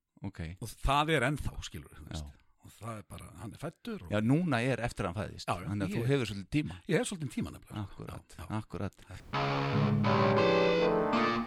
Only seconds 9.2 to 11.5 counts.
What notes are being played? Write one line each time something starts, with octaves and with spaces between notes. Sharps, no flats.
C#2
A2 D3 G#3
B1 C#4 D4 G4
F3 E4 G#4 B4 C6
D3 D#3 A3
A#3 F4 D6 D#6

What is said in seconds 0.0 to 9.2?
ok. og það er ennþá skilur og það er bara, hann er fættur og Já, núna er eftir að hann fæðist. Já, Þannig að ég- þú hefur svolítið tíma. ég hef svolítið tíma nefnilega Akkurat, akkurat.